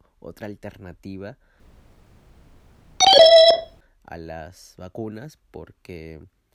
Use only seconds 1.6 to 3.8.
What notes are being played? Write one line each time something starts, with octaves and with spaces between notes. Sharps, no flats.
F#5
G5
C#5
E5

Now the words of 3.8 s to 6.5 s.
a las vacunas porque